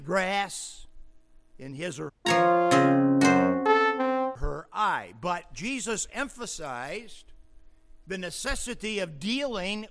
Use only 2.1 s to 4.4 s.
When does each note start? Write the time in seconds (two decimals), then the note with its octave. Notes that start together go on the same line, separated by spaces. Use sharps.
2.26 F3 F4 C#5 A#5
2.71 C#3 C4 D#5
3.21 F#2 F#4 C5
3.66 A4
3.99 C4